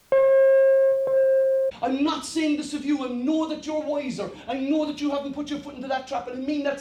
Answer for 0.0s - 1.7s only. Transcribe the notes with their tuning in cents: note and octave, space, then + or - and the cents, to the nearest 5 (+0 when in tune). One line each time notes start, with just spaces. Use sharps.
C5 +45
C5 +30